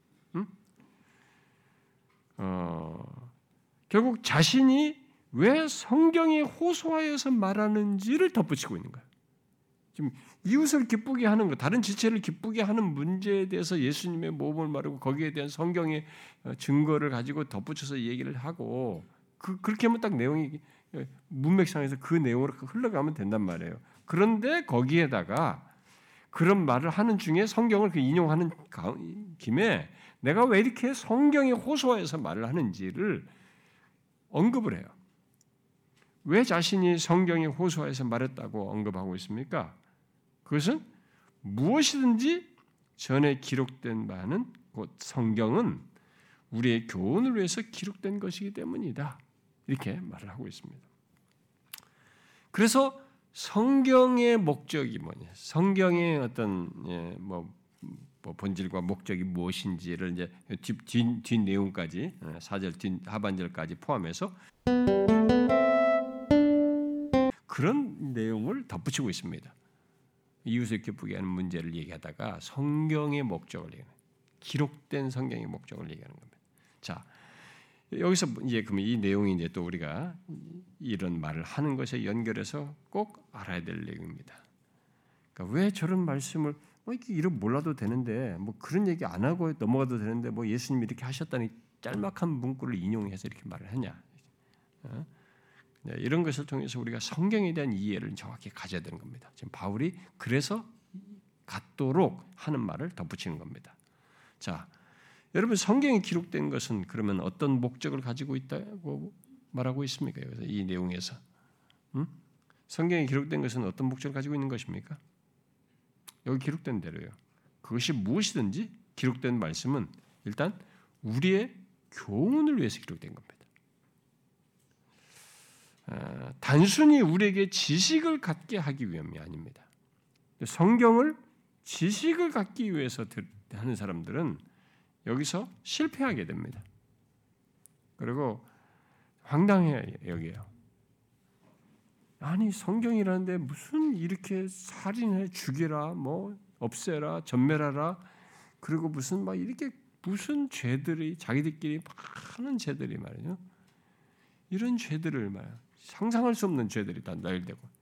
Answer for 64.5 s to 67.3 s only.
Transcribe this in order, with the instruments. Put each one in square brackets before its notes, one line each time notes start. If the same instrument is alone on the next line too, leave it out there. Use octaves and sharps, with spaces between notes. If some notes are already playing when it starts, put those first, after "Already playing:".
[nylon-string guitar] B3
G3
[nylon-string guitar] A3 [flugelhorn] A4
[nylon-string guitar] B3
[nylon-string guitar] C4 [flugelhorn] E5
[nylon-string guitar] D4
C4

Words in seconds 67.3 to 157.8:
그런 내용을 덧붙이고 있습니다. 이웃을 기쁘게 하는 문제를 얘기하다가 성경의 목적을 얘기하는 기록된 성경의 목적을 얘기하는 겁니다. 자, 여기서 이제 그러면 이 내용이 이제 또 우리가 이런 말을 하는 것에 연결해서 꼭 알아야 될 내용입니다. 그러니까 왜 저런 말씀을 뭐 이렇게 이름 몰라도 되는데 뭐 그런 얘기 안 하고 넘어가도 되는데 뭐 예수님이 이렇게 하셨다니 짤막한 문구를 인용해서 이렇게 말을 하냐? 어? 네, 이런 것을 통해서 우리가 성경에 대한 이해를 정확히 가져야 되는 겁니다. 지금 바울이 그래서 갖도록 하는 말을 덧붙이는 겁니다. 자, 여러분 성경에 기록된 것은 그러면 어떤 목적을 가지고 있다고 말하고 있습니까? 여기서 이 내용에서 음? 성경에 기록된 것은 어떤 목적을 가지고 있는 것입니까? 여기 기록된 대로요. 그것이 무엇이든지 기록된 말씀은 일단 우리의 교훈을 위해서 기록된 겁니다. 아, 단순히 우리에게 지식을 갖게 하기 위함이 아닙니다. 성경을 지식을 갖기 위해서 하는 사람들은 여기서 실패하게 됩니다. 그리고 황당해 여기요. 아니 성경이라는데 무슨 이렇게 살인해 죽이라 뭐 없애라 전멸하라 그리고 무슨 막 이렇게 무슨 죄들이 자기들끼리 많은 죄들이 말이죠. 이런 죄들을 말 상상할 수 없는 죄들이 다 나열되고